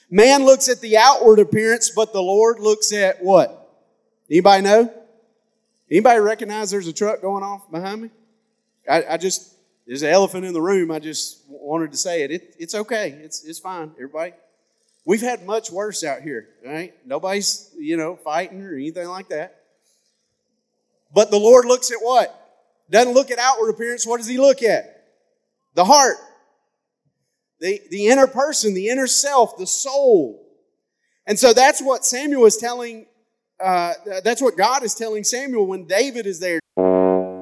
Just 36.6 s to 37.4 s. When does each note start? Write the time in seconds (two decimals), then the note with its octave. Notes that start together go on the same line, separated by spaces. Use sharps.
36.77 F#2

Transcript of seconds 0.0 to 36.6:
Man looks at the outward appearance, but the Lord looks at what? Anybody know? Anybody recognize there's a truck going off behind me? I, I just, there's an elephant in the room. I just wanted to say it. it. It's okay. It's, it's fine, everybody. We've had much worse out here, right? Nobody's, you know, fighting or anything like that. But the Lord looks at what? Doesn't look at outward appearance. What does he look at? The heart. The, the inner person, the inner self, the soul. And so that's what Samuel is telling, uh, that's what God is telling Samuel when David is there.